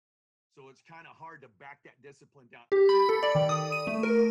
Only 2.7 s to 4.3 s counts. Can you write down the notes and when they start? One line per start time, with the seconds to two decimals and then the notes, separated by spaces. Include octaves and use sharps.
2.72 G4
2.89 B5
3.09 A4
3.23 D5
3.35 D#3
3.49 D#6
3.72 D#7
3.87 A3
4.03 A#4